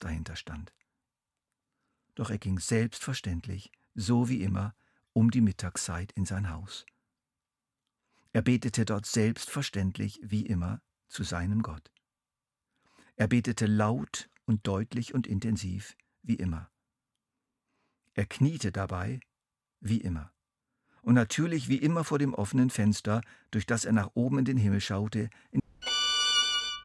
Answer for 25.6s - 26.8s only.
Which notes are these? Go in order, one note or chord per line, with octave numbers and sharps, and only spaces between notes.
D6 F#6